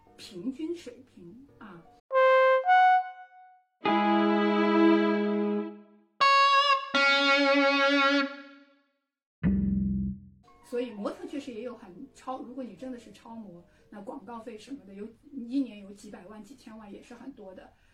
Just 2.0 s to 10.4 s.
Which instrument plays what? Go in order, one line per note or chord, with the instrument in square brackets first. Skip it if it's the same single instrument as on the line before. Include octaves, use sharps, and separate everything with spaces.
[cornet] C5
F#5
[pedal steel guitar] G#3 G#4 [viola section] E4
[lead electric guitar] C#5
C#4
[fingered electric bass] F1 C2 G3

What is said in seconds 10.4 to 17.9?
所以模特确实也有很超，如果你真的是超模，那广告费什么的有一年有几百万、几千万也是很多的，